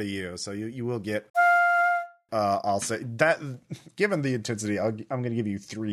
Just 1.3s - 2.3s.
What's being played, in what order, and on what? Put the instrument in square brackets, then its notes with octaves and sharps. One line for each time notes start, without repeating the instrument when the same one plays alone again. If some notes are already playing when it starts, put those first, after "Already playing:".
[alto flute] F5